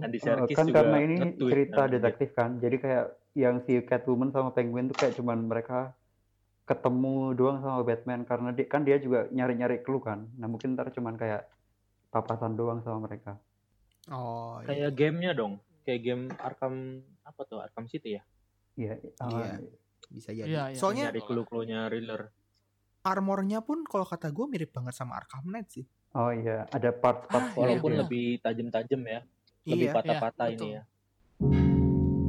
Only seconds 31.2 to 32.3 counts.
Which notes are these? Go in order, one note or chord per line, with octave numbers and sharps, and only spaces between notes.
E1 D#2 C#3 F#3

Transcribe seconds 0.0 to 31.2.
Andy eh, Serkis kan juga karena ini cerita kan. detektif kan jadi kayak yang si Catwoman sama Penguin tuh kayak cuman mereka ketemu doang sama Batman karena dia kan dia juga nyari-nyari clue kan nah mungkin ntar cuman kayak papasan doang sama mereka Oh, iya. Kayak gamenya dong. Kayak game Arkham apa tuh? Arkham City ya. iya ah, Iya. bisa jadi. Iya, iya. Soalnya Nyari clue-cluenya Riddler. armornya pun kalau kata gue mirip banget sama Arkham Knight sih. Oh iya ada part-part Ah, Walaupun iya. lebih tajam-tajam ya. Lebih Iya. patah-patah Iya, ini betul. ya.